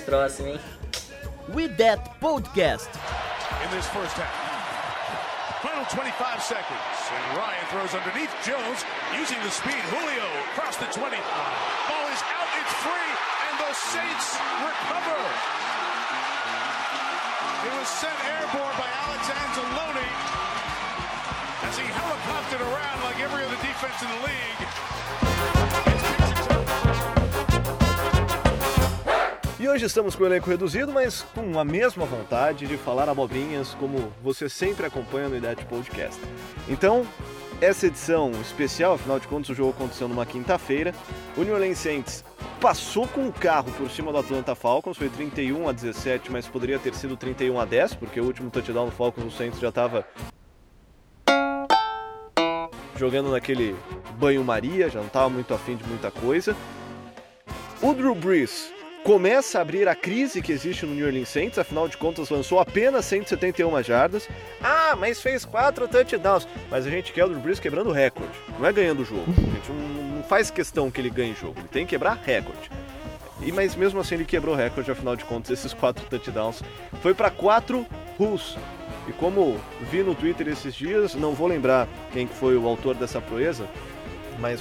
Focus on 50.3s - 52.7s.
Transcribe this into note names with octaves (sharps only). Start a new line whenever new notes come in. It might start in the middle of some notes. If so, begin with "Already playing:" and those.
C#4 F5
A4 G5
E3